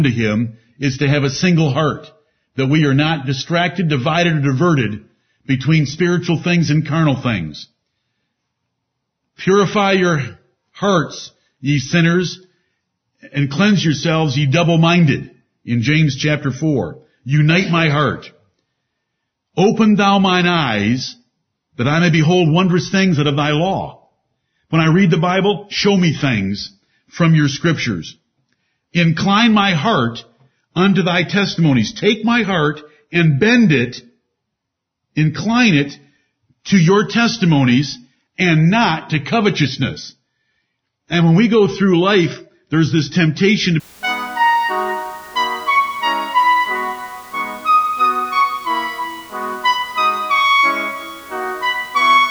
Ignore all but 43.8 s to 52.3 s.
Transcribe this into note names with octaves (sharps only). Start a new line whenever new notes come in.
G#3 B3 D#4 F#5
A#5
G#3 D#4 F#4
A#3 D#4 F#4 B5
C#6
G#3 C#4 E4 A#5
B5
G#3 B3 F#4
G#3 B3 D#4 C#6
D#6
B3 F#4 D#6
C#6
A#3 E4 B5
G#3 B3 F#4
B5
G#3 D#4 F#4 D#6
C#6
G#3 C#4 E4
A#3 D#4 F#4
B5
B3 E4 C#6